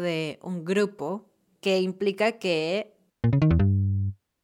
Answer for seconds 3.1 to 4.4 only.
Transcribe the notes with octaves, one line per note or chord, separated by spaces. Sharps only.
A#2
C#3
D#3
E2
G2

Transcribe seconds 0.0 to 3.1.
de un grupo que implica que